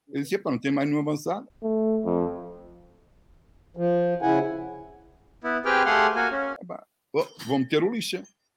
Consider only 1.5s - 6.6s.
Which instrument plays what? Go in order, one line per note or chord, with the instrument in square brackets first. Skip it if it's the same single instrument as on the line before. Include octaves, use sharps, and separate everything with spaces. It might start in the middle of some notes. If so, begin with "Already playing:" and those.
[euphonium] A3
F2
[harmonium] F3
C#3 E4 F#5 G#5
[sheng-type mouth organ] B3 E4
C4 G4 G#4 B4 G5 F6
A3 G4 G#4 F5 F#5 C6
A#3 F#4 G#5
C#4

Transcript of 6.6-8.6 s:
Epá, oh, vou meter o lixa.